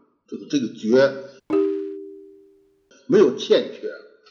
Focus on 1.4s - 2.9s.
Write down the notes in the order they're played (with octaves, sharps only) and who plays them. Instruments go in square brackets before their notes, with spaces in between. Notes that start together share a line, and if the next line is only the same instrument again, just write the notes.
[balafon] D#4 G4